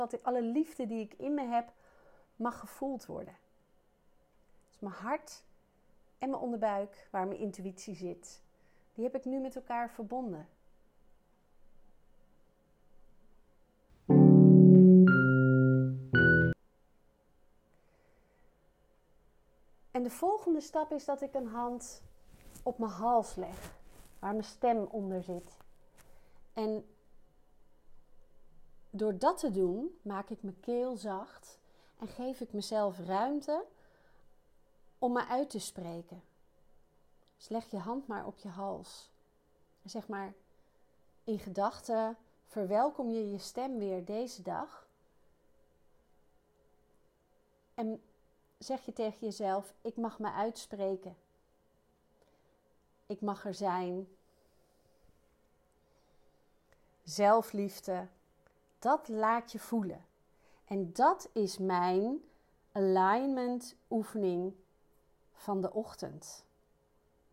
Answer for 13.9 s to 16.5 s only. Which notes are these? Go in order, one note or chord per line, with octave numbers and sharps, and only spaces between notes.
D3 F#3 C4
C3 F6
E2 B2 F#6